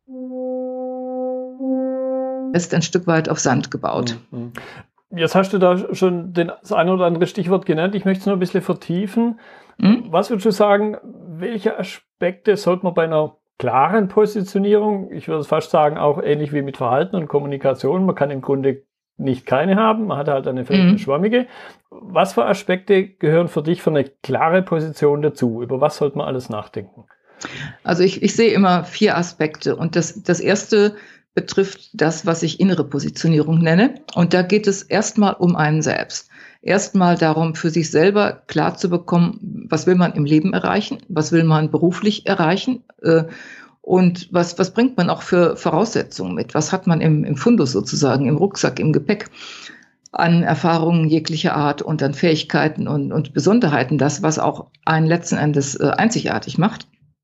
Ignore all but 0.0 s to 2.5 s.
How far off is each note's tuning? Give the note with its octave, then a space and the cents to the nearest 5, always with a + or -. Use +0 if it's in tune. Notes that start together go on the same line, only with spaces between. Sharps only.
C4 -45
C4 +0